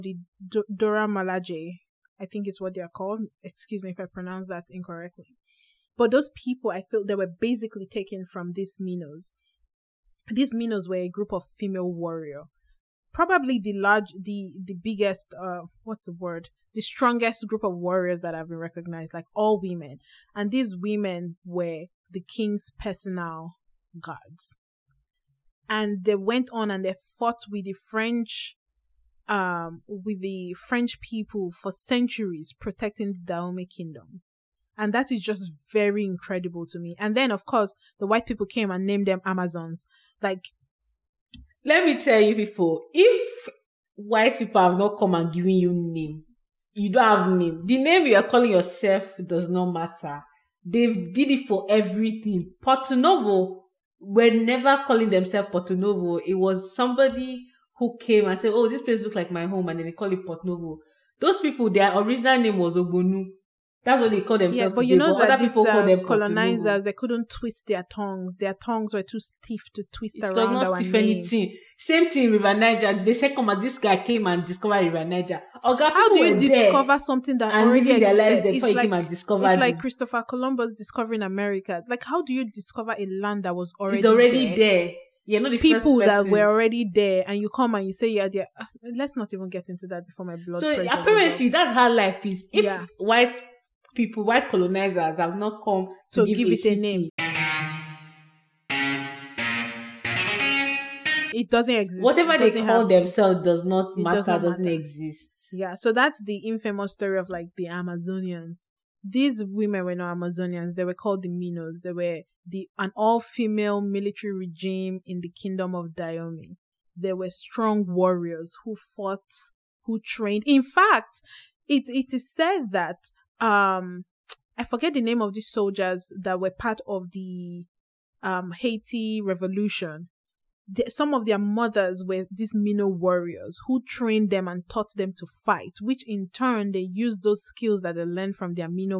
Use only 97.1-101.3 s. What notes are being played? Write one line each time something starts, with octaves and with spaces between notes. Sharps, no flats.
E3
D#3
C#3
A#2
A#2
F#3
G#3
C#4
D#4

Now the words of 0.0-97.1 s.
The D- Dora Milaje. I think it's what they are called. Excuse me if I pronounce that incorrectly. But those people, I feel they were basically taken from these Minos. These Minos were a group of female warrior. Probably the large, the, the biggest, uh, what's the word? The strongest group of warriors that have been recognized, like all women. And these women were the king's personal guards. And they went on and they fought with the French um, with the French people for centuries, protecting the Dahomey kingdom. And that is just very incredible to me. And then, of course, the white people came and named them Amazons. Like, let me tell you people, if white people have not come and given you name, you don't have name. The name you are calling yourself does not matter. They did it for everything. Porto Novo were never calling themselves Porto Novo. It was somebody who came and said, "Oh, this place looks like my home," and then they call it Porto Novo. Those people, their original name was Ogbonu. That's what they call themselves. Yeah, but you know that these um, colonizers they couldn't twist their tongues. Their tongues were too stiff to twist it around. It does not stiff anything. Same thing in River Niger. They said, "Come on, this guy came and discovered River Niger." Oga, How do you discover something that already lives before like, came and discovered? It's like Christopher Columbus discovering America. Like, how do you discover a land that was already? It's already there. there. Not the people that were already there, and you come and you say you're there. Uh, let's not even get into that before my blood. So apparently, that's how life is. If yeah. white people, white colonizers have not come to, give, give, it a, name.